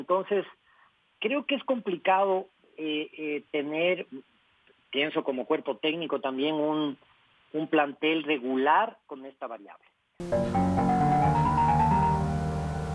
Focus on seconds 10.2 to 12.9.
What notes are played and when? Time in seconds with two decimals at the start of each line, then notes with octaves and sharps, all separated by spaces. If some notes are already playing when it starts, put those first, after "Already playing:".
Already playing: F3
10.32 F#1 D5
10.54 F#2 G5
10.77 F#1 G5
10.89 F#5
11.00 D3 F#5
11.12 F#5
11.22 D#2 G#5
11.35 A#5
11.45 D#3 B5
11.57 A#5
11.68 D#2 G#5
11.79 A5
11.91 G3 A#5
12.02 A#5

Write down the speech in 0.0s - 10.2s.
Entonces, creo que es complicado tener, pienso como cuerpo técnico también, un plantel regular con esta variable.